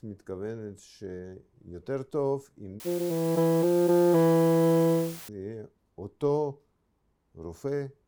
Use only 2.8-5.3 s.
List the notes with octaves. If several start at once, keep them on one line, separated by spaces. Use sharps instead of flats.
F3
F3
E3
E3
F3
F3
E3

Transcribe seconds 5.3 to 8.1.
יהיה אותו רופא,